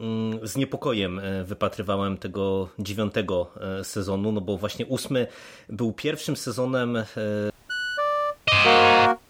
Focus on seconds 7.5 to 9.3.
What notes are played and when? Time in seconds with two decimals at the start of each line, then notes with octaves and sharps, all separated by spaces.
7.70 F#6
7.98 D5
8.48 C5 D#5 D6
8.65 A#3 F#4 A#4